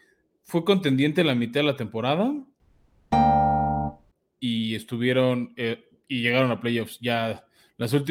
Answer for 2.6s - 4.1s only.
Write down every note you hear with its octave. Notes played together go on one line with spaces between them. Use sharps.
D2 A#3 G5